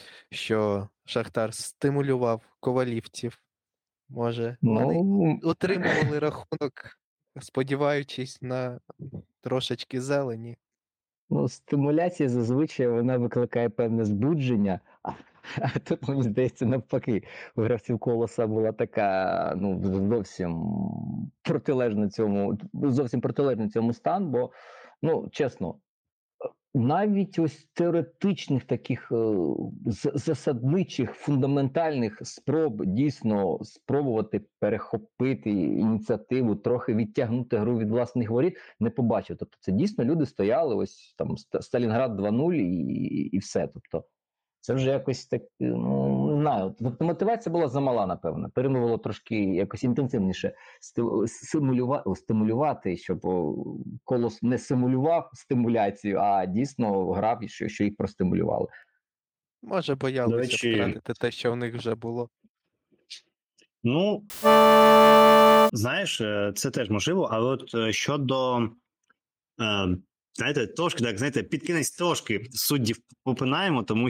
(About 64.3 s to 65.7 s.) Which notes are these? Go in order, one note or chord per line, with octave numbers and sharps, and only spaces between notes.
A3 D5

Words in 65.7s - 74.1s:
знаєш, е, це теж можливо, але от е, щодо. Е, знаєте, трошки так, знаєте, під кінець трошки суддів попинаємо, тому